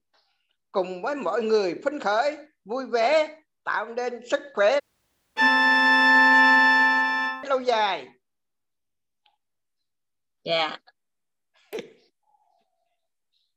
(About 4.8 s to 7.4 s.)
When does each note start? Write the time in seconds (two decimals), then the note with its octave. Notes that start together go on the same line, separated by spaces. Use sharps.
5.38 C4 A5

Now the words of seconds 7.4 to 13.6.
lâu dài dạ